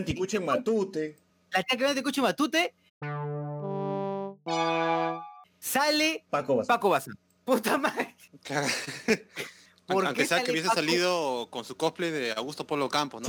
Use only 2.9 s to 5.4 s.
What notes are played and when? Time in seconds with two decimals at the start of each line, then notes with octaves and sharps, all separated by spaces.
3.02 D3
3.61 G3
4.47 E3 F#5 G#5 D6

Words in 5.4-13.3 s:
sale Paco. Paco Bazán. Puta madre. Claro. ¿Por Aunque qué sea que hubiese Paco? salido con su cosplay de Augusto Polo Campos, ¿no?